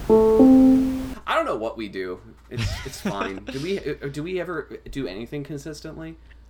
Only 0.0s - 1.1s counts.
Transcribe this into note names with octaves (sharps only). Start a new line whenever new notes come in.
A3
C4